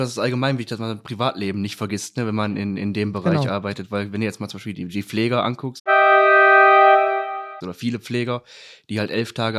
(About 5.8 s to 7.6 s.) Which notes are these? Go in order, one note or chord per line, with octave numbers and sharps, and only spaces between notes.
G4 D#5 E5 G5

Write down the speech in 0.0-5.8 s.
das ist allgemein wichtig, dass man Privatleben nicht vergisst, ne, wenn man in, in dem Bereich Genau. arbeitet. Weil wenn du jetzt mal zum Beispiel die, die Pfleger anguckst